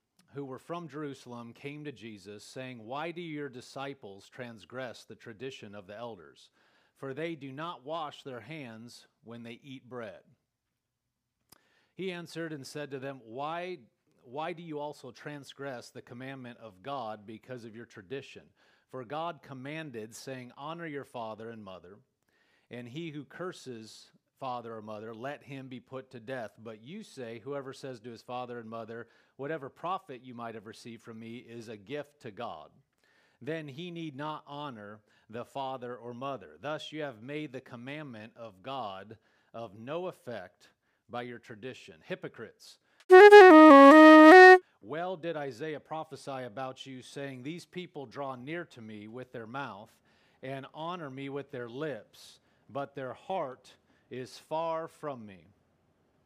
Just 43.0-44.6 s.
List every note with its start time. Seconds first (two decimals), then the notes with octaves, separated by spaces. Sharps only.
43.10 F#4
43.20 G#4
43.31 G#4
43.41 F#4
43.51 D#4
43.71 C#4
43.91 D#4
44.32 F#4